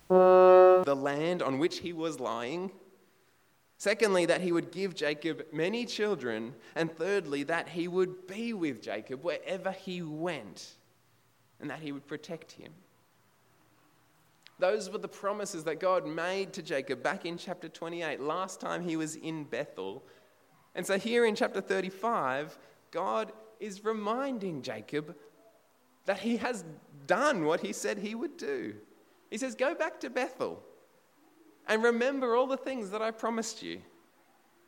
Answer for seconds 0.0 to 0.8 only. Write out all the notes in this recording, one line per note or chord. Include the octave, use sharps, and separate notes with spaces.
F#3